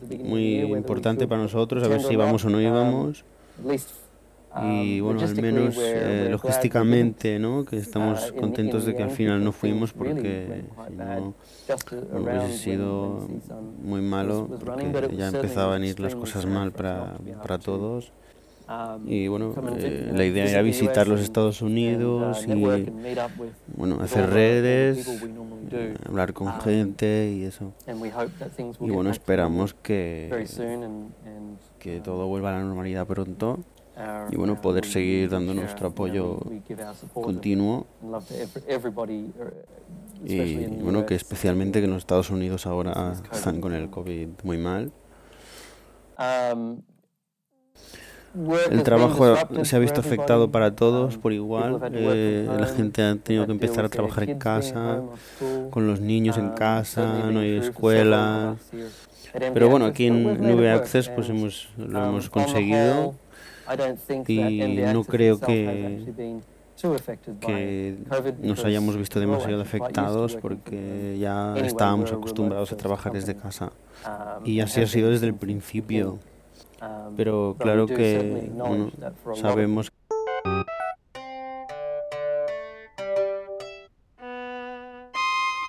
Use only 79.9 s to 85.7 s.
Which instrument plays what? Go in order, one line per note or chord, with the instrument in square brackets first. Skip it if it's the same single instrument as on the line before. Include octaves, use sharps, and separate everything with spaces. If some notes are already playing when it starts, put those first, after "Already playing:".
[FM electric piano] A4
[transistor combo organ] C5 F#5
F#2 G4 D#6
E5
[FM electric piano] F#5
[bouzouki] C4
D3
D3
A3
G3
G3
E5
[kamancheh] B3
C6 D#6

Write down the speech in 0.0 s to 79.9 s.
muy importante para nosotros, a ver si íbamos o no um, íbamos. Y um, bueno, al menos eh, logísticamente, ¿no? Que estamos uh, contentos de que al final no fuimos porque si no, hubiese sido muy malo, porque ya empezaban a ir las cosas mal para, para todos. Y bueno, eh, la idea era visitar los Estados uh, Unidos y bueno, hacer redes, hablar con um, gente y eso. Y bueno, esperamos que, que todo vuelva a la normalidad pronto y bueno, poder seguir dando nuestro apoyo continuo uh, y bueno, que especialmente que en los Estados Unidos ahora están con el COVID muy mal. Um, el trabajo se ha visto afectado para todos por igual. Eh, la gente ha tenido que empezar a trabajar en casa, con los niños en casa, no hay escuela. Pero bueno, aquí en Nube Access pues hemos, lo hemos conseguido y no creo que, que nos hayamos visto demasiado afectados porque ya estábamos acostumbrados a trabajar desde casa. Y así ha sido desde el principio. Um, Pero claro que sabemos